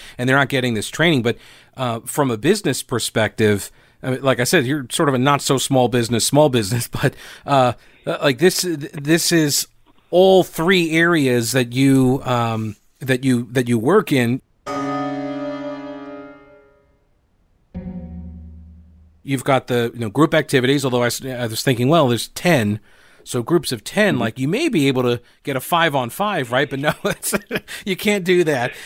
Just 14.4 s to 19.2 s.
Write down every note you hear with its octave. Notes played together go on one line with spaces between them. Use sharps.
C#3 D4 D#5 F#5 A5
D#2 F3 F#3